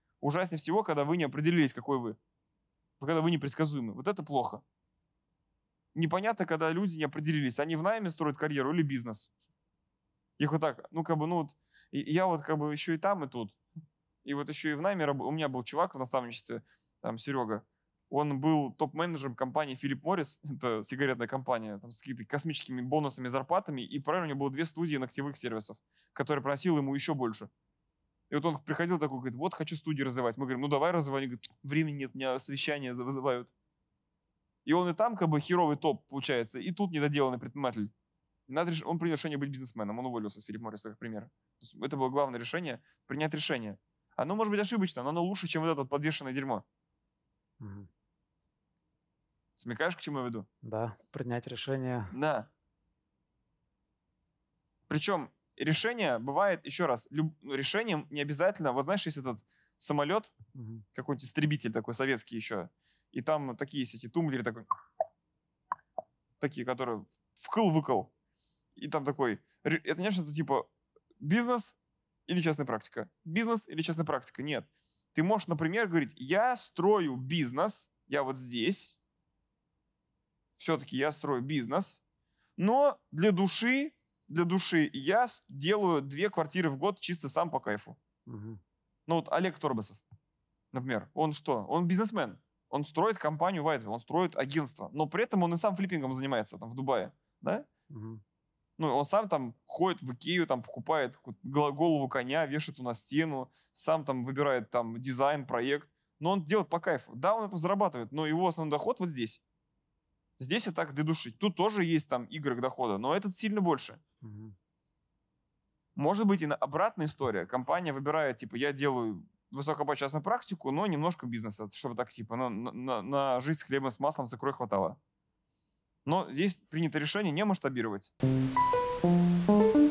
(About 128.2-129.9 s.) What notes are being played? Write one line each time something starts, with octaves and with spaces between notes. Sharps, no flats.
C3
B5
B4
F3
G#3
A4
D4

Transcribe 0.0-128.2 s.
Ужаснее всего, когда вы не определились, какой вы. Когда вы непредсказуемы. Вот это плохо. Непонятно, когда люди не определились, они в найме строят карьеру или бизнес. Их вот так, ну, как бы, ну, вот, я вот как бы еще и там, и тут. И вот еще и в найме, у меня был чувак в наставничестве, там, Серега, он был топ-менеджером компании Philip Morris, это сигаретная компания, там, с какими-то космическими бонусами, зарплатами, и правильно у него было две студии ногтевых сервисов, которые приносил ему еще больше. И вот он приходил такой, говорит, вот хочу студию развивать. Мы говорим, ну давай развивай. Они говорят, времени нет, меня совещания за- вызывают. И он и там как бы херовый топ получается, и тут недоделанный предприниматель. Надо реш- Он принял решение быть бизнесменом, он уволился с Филипп Морриса, как пример. Это было главное решение, принять решение. Оно может быть ошибочно, но оно лучше, чем вот это вот подвешенное дерьмо. Мгм. Смекаешь, к чему я веду? Да, принять решение. Да. Причем решение бывает, еще раз, люб- ну, решением не обязательно, вот знаешь, есть этот самолет, Мгм. какой-нибудь истребитель такой советский еще, и там такие есть эти тумблеры такой, такие, которые вкл-выкл, и там такой, это не что-то типа бизнес или частная практика, бизнес или частная практика, нет. Ты можешь, например, говорить, я строю бизнес, я вот здесь, все-таки я строю бизнес, но для души, для души я делаю две квартиры в год чисто сам по кайфу. Мгм. Ну вот Олег Торбасов, например, он что? Он бизнесмен. Он строит компанию Whitewell, он строит агентство. Но при этом он и сам флиппингом занимается там в Дубае. Да? Мгм. Ну, он сам там ходит в Икею, там покупает гол- голову коня, вешает его на стену, сам там выбирает там дизайн, проект. Но он делает по кайфу. Да, он это зарабатывает, но его основной доход вот здесь. Здесь и так для души. Тут тоже есть там игры к доходу, но этот сильно больше. Мгм. Может быть и на- обратная история. Компания выбирает, типа, я делаю высокооплачиваемую практику, но немножко бизнеса, чтобы так, типа, на, на- на, жизнь с хлебом с маслом закрой хватало. Но здесь принято решение не масштабировать.